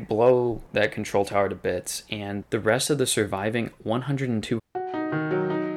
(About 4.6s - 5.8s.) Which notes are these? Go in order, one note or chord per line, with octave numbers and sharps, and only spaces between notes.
F#4
D#4
D#3
F#3
D#4